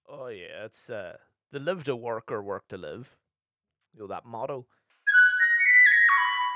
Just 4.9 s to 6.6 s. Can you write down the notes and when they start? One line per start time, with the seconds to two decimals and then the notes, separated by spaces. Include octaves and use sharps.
5.07 G#6
5.13 F#6
5.39 A#6
5.59 C#7
5.66 B6
5.86 G#6
5.91 A#6
6.09 C#6
6.17 B5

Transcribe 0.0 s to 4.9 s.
Oh yeah, it's uh the live to work or work to live. You know that motto.